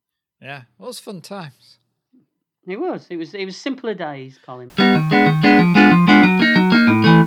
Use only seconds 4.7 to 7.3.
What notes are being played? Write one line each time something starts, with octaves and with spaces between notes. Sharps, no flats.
G3 B3 D#4
D#3
G#3 B3 D4
D#3
G#3 B3 D4
F3
G#3 B3 D4 F4
F3
G#3 B3 D4 F4
F#3
A#3 D#4
F#3
A#3 D#4
A2
E3 A3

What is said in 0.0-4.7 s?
Yeah, well, it was fun times. It was. It was. It was simpler days, Colin.